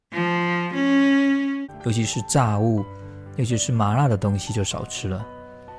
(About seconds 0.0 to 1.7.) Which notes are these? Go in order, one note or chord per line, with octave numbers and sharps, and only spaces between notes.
F3
C#4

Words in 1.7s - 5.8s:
尤其是炸物，尤其是麻辣的东西就少吃了。